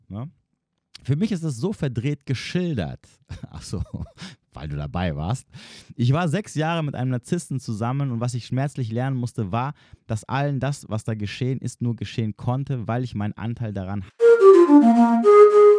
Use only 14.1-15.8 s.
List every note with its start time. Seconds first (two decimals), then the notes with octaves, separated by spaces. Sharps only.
14.21 A#4
14.40 G4
14.54 F4
14.67 D4
14.81 A#3
14.95 A#3
15.23 G#4
15.51 G#4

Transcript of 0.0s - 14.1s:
Ne? Für mich ist es so verdreht geschildert. Achso, weil du dabei warst. Ich war sechs Jahre mit einem Narzissten zusammen und was ich schmerzlich lernen musste, war, dass allen das, was da geschehen ist, nur geschehen konnte, weil ich meinen Anteil daran